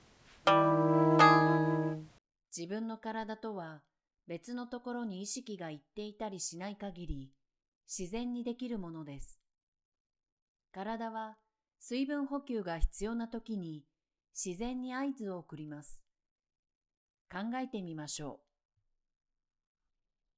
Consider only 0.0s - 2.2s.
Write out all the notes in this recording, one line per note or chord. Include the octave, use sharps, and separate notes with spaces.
D#3 G3 E4
D4 G#4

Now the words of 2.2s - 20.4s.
自分の体とは別のところに意識がいっていたりしない限り、自然にできるものです。体は水分補給が必要な時に自然に合図を送ります。考えてみましょう。